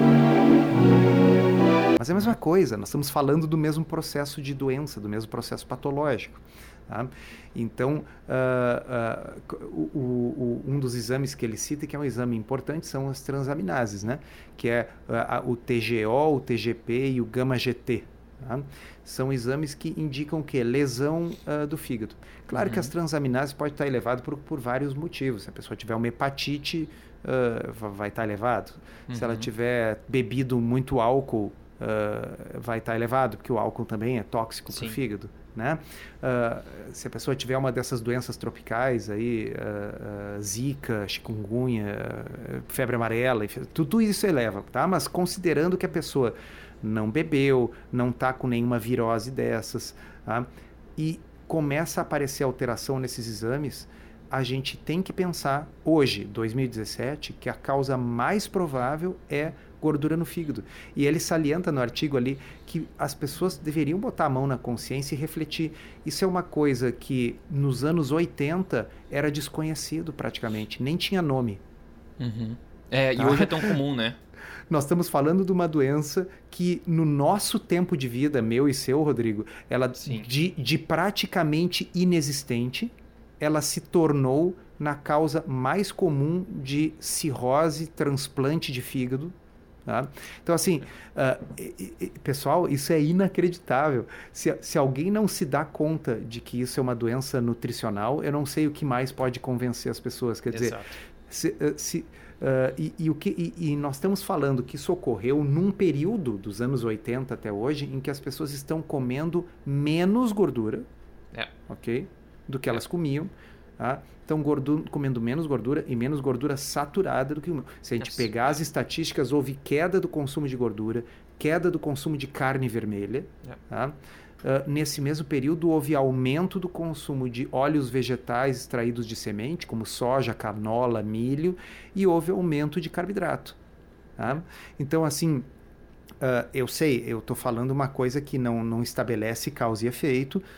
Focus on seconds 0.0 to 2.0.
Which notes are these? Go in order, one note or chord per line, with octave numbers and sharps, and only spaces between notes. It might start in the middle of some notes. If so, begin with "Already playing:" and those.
Already playing: D3 A#3 C#4 E4 G4
B2 F#3 C#4 F#4 A#4
B3 E4 G4 B4 D5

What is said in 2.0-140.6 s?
Mas é a mesma coisa, nós estamos falando do mesmo processo de doença, do mesmo processo patológico. Tá? Então, uh, uh, o, o, um dos exames que ele cita, que é um exame importante, são as transaminases, né? que é uh, o TGO, o TGP e o gama-GT. Tá? São exames que indicam que? Lesão uh, do fígado. Claro uhum. que as transaminases pode estar elevado por, por vários motivos. Se a pessoa tiver uma hepatite, uh, vai estar elevado. Uhum. Se ela uhum. tiver bebido muito álcool, uh, vai estar elevado, porque o álcool também é tóxico para o fígado. Né? se a pessoa tiver uma dessas doenças tropicais aí, zika, chikungunya, febre amarela, tudo isso eleva, tá? Mas considerando que a pessoa não bebeu, não está com nenhuma virose dessas, tá? e começa a aparecer alteração nesses exames, a gente tem que pensar hoje, 2017, que a causa mais provável é gordura no fígado. E ele salienta no artigo ali que as pessoas deveriam botar a mão na consciência e refletir. Isso é uma coisa que nos anos 80 era desconhecido praticamente, nem tinha nome. Uhum. É, e tá? hoje é tão comum, né? Nós estamos falando de uma doença que, no nosso tempo de vida, meu e seu, Rodrigo, ela de, de praticamente inexistente, ela se tornou na causa mais comum de cirrose, transplante de fígado. Tá? Então, assim, uh, pessoal, isso é inacreditável. Se, se alguém não se dá conta de que isso é uma doença nutricional, eu não sei o que mais pode convencer as pessoas. Quer dizer, se, uh, se Uh, e, e, o que, e, e, nós estamos falando que isso ocorreu num período dos anos 80 até hoje em que as pessoas estão comendo menos gordura, é. ok? Do que elas é. comiam. Tá? Estão comendo menos gordura e menos gordura saturada do que o Se a gente Nossa. pegar as estatísticas, houve queda do consumo de gordura, queda do consumo de carne vermelha. É. Tá? Uh, nesse mesmo período, houve aumento do consumo de óleos vegetais extraídos de semente, como soja, canola, milho, e houve aumento de carboidrato. Tá? Então, assim, Uh, eu sei, eu estou falando uma coisa que não, não estabelece causa e efeito,